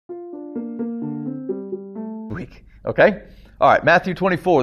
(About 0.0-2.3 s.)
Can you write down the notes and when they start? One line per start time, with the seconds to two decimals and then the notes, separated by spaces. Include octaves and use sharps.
0.09 F4
0.33 D4
0.55 A#3
0.79 A#3
1.02 D3
1.26 C4
1.49 G3
1.72 G3
1.95 A3